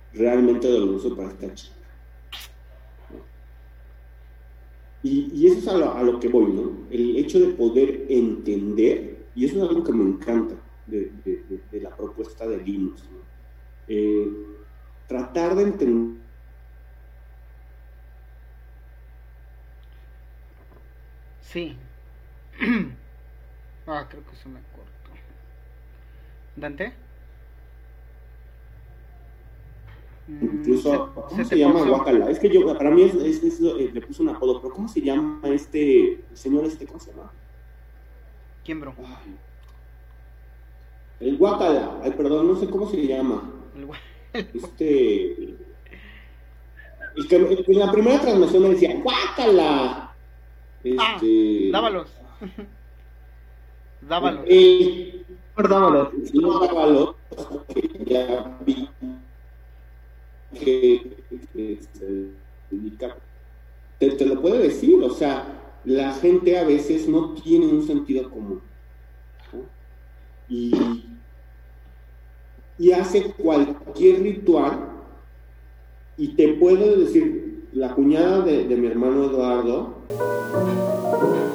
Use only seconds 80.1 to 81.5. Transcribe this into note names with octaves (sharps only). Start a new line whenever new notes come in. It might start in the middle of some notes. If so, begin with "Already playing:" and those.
Already playing: A#2 G#3 D5
B4
A#2 F#3 D5
D#5
F5
A#4
D3 F3 G#3 B4